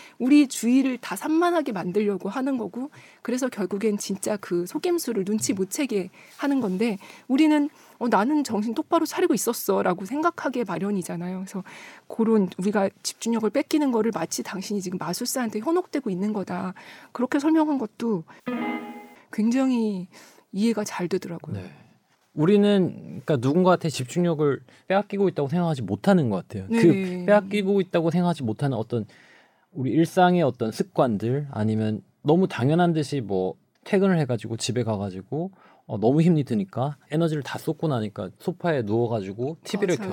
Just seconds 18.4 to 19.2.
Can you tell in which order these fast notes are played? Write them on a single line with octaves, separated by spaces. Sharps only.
B3 A#3 D#4 G#4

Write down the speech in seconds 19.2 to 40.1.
굉장히 이해가 잘 되더라고요. 네. 우리는 그러니까 누군가한테 집중력을 빼앗기고 있다고 생각하지 못하는 것 같아요. 그 네. 그 빼앗기고 있다고 생각하지 못하는 어떤 우리 일상의 어떤 습관들 아니면 너무 당연한 듯이 뭐 퇴근을 해가지고 집에 가가지고 어, 너무 힘이 드니까 에너지를 다 쏟고 나니까 소파에 누워가지고 TV를 맞아요.